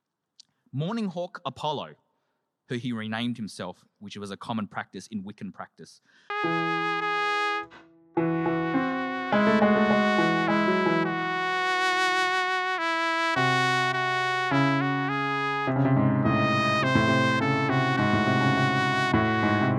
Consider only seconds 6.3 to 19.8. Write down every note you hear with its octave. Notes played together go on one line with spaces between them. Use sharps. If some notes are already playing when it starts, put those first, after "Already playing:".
Already playing: G#4
E3
G#4
E3 F#4
E3
C4
G#3 E4
A3
G#3 F#4
A3
G#3
E3
G#3 E4
F#3
E3
F#4
E4
C3 F#4
F#4
C#3 E4
F#4
G#4
C3
C#3
C3
G#2
A2 D#5
C3 C5
A2
C3
C#3 A4
C3 F#4
G#2 F#4
A2
C3
C#3
C3
A2 F#4
G#2
C3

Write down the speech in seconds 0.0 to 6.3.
Morning Hawk Apollo, who he renamed himself, which was a common practice in Wiccan practice,